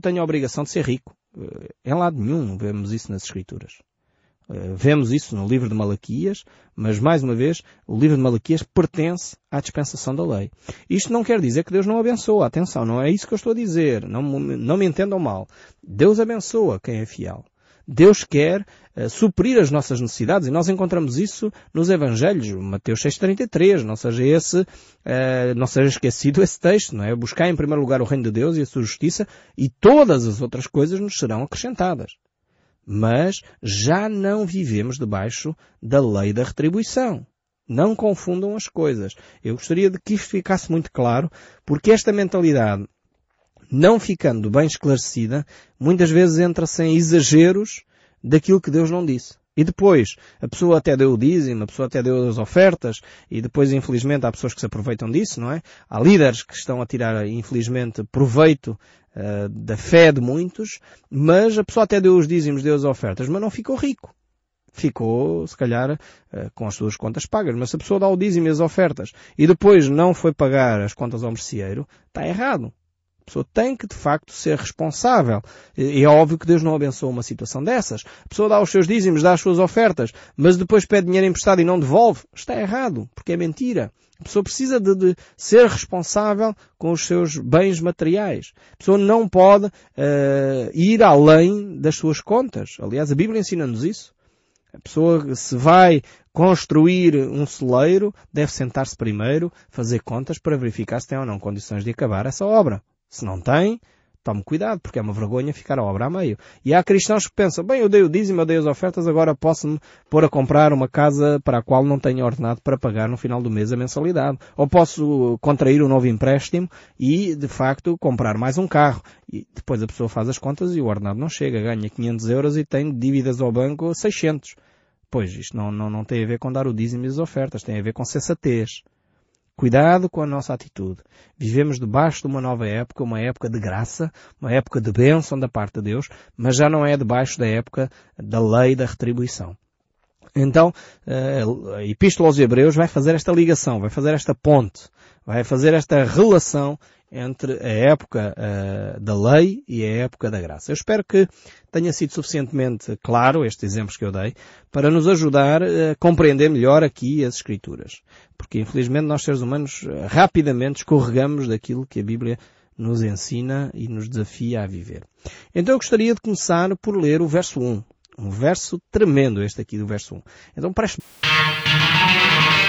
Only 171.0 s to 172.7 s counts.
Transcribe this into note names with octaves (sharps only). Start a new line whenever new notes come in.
D#3
D#3
E3
F#3
F#3
E3
D#3
D#3
G3